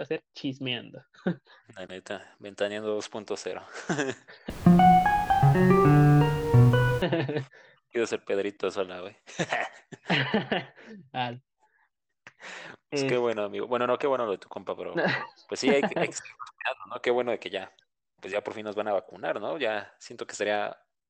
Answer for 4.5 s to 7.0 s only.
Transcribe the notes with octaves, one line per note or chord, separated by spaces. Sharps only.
F3
F#5
G#5
G5
C#3
F#3
G4
D3
A#4
B2
B4